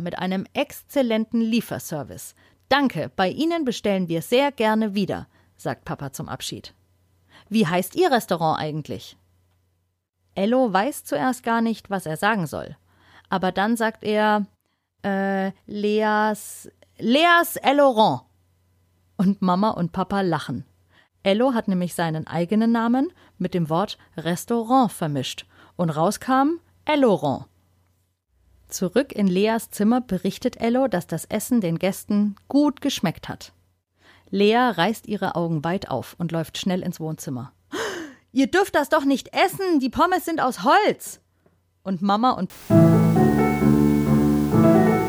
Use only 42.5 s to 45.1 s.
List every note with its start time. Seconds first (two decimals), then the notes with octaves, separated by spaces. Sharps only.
42.70 A1 A2 E3 E4
42.93 A4
43.16 D2 D3 F#4
43.38 A4
43.61 D2 D3
44.06 D2 D3
44.52 B1 A2 E3 A4
44.63 E4
44.75 F#4
44.86 A4